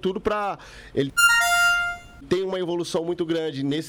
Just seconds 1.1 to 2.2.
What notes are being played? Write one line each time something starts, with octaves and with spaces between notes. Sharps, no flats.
F6
A#5
F5